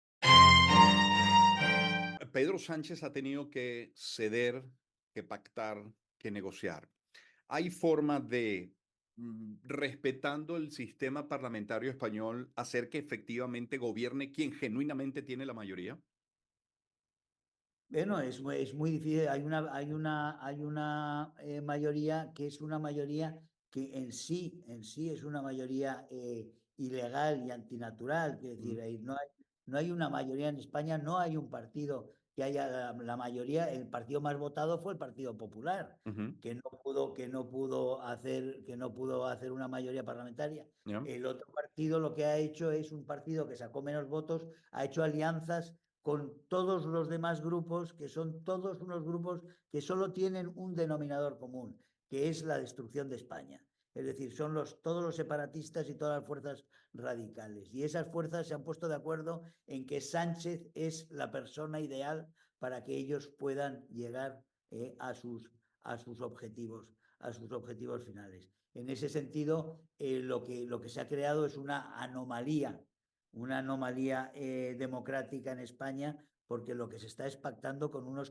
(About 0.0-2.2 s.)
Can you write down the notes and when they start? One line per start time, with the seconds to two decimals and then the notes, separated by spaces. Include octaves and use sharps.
0.23 F2 C3 F3 C6
0.68 G2 D3 F3 A#5
1.13 G2 F3 A#5
1.58 G2 D3 F3 G5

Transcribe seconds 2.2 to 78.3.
Pedro Sánchez ha tenido que ceder, que pactar, que negociar ¿Hay forma de, mm, respetando el sistema parlamentario español, hacer que efectivamente gobierne quien genuinamente tiene la mayoría? Bueno, es, es muy difícil. Hay una, hay una, hay una eh, mayoría que es una mayoría que en sí, en sí es una mayoría eh, ilegal y antinatural. Es decir, no, hay, no hay una mayoría en España, no hay un partido que haya la, mayoría, el partido más votado fue el Partido Popular, uh -huh. que no pudo, que no pudo hacer, que no pudo hacer una mayoría parlamentaria. Yeah. El otro partido lo que ha hecho es un partido que sacó menos votos, ha hecho alianzas con todos los demás grupos, que son todos unos grupos que solo tienen un denominador común, que es la destrucción de España. Es decir, son los, todos los separatistas y todas las fuerzas radicales. Y esas fuerzas se han puesto de acuerdo en que Sánchez es la persona ideal para que ellos puedan llegar eh, a, sus, a sus objetivos, a sus objetivos finales. En ese sentido, eh, lo, que, lo que se ha creado es una anomalía, una anomalía eh, democrática en España, porque lo que se está es pactando con unos